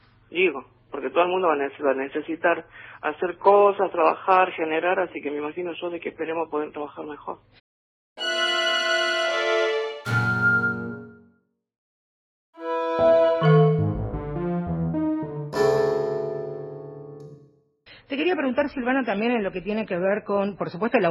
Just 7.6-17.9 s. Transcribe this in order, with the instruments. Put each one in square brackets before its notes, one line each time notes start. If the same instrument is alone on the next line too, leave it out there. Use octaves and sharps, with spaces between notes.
[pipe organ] F4 E5 [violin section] F#6
[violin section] A4 D5
[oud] F#2 A#2 C#3 [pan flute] F6
[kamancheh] E4 B4
[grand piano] E5
[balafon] D#3 A4 F5
[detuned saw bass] G#2
A1
D3
F3
E2
D#4
D3
[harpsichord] D2 A2 C#3 A3